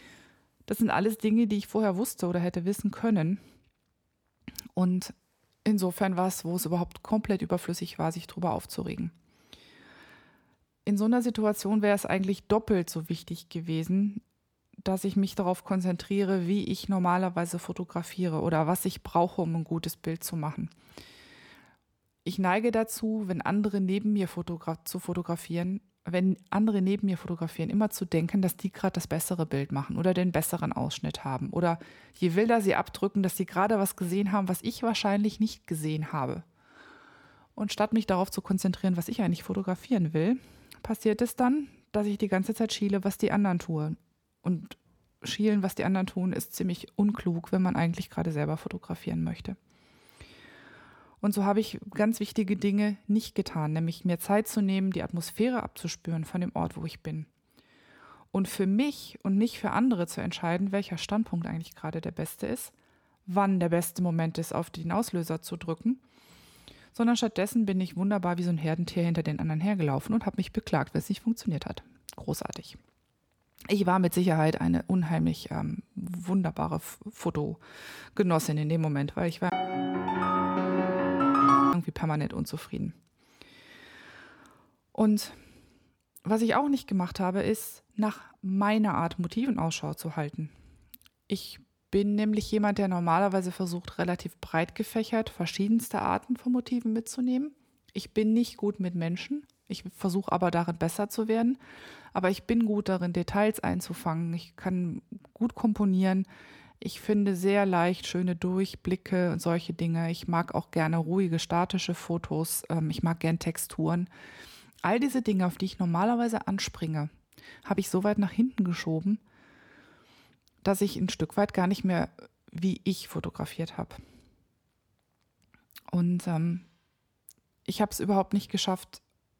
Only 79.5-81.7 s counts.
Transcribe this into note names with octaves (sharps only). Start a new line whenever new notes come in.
F#3 F#5
C#3
F#2
A5
F#2
D#6
F#2
F#3
F#3
F#2
C#3 E6
D#6
C#3
C#6